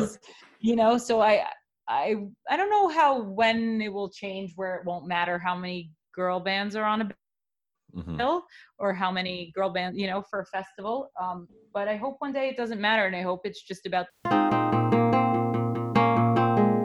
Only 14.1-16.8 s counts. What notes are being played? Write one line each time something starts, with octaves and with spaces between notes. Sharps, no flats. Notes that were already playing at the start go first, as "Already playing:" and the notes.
F4
G#3 C4 D#4
A#2 C4 D#4
A#2 C4
A#2 A#3
A#2 C4
A#2
A#2
A#2
A#2 A#3 C#4
A#2
A#2 C4
G#3